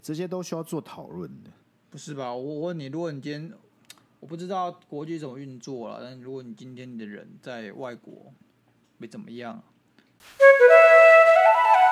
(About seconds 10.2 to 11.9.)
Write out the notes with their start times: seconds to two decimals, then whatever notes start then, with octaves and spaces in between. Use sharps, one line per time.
10.40 C#5
10.60 B4
10.69 E5
11.26 E5
11.36 F#5
11.46 A5
11.55 B5
11.65 A5
11.74 F#5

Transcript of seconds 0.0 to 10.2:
这些都需要做讨论的。不是吧？我问你，如果你今天我不知道国际怎么运作了，但如果你今天你的人在外国没怎么样，